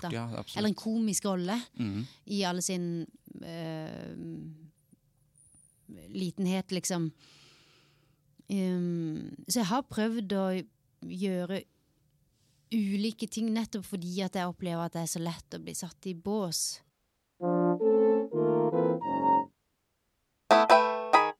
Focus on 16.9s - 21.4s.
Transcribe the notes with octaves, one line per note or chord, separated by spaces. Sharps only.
F3 D4 F4
A3 C4 C#4 A4
D#3 A3 A#3 F4 A#4
E3 A#3 C4 F4 A4 B4
F#1 G#2 C#4 A#5
A3 B3 E4
A3 B4 E5 G5
D#3 G#4 B5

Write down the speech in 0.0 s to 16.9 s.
da. ja. Eller en komisk rolle mm. i alle sin eh, litenhet, liksom. Um, så jeg har prøvd å gjøre ulike ting nettopp fordi at jeg opplever at det er så lett å bli satt i bås.